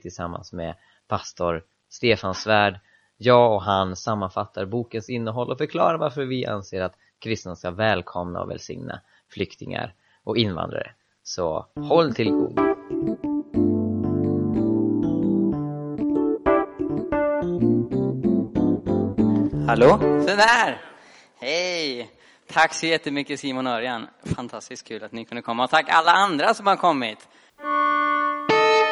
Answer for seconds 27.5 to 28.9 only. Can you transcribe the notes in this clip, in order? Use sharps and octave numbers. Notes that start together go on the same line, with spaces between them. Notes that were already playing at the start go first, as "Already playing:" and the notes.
D4 C#6
A4 D#5